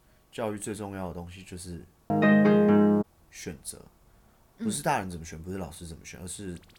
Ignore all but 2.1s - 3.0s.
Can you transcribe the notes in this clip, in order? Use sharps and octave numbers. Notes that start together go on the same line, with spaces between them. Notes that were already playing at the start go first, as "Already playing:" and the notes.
Already playing: G#2 D#3 A#4 F5
G#3 C5 D#5
F3 G#4 C5
G#2